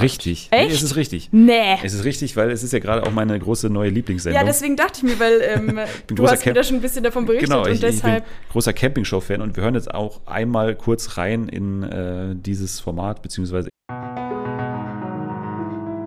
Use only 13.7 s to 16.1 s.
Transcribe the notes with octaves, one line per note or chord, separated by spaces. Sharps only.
B2
B2
B3
G#3
B2
B2
G#2
G#2
F#3
D#3
G#2
G#2
E3
E3
E4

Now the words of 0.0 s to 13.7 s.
richtig. Echt? Nee, es ist richtig. Nee. Es ist richtig, weil es ist ja gerade auch meine große neue Lieblingssendung. Ja, deswegen dachte ich mir, weil ähm, du hast mir Camp- da schon ein bisschen davon berichtet Genau, und ich, ich bin deshalb. großer Campingshow-Fan und wir hören jetzt auch einmal kurz rein in äh, dieses Format, beziehungsweise